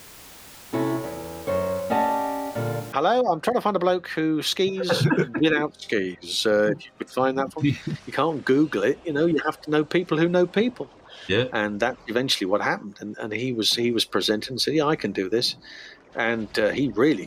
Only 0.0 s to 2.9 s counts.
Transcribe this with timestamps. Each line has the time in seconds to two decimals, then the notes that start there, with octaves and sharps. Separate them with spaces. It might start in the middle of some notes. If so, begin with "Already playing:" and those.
0.73 C3 C#4 E4 F#4 A4
1.04 E2
1.47 F#2 C5 C#5
1.90 C#4 G4 D5 D#5 F#5 A5
2.55 A#2 D3 G3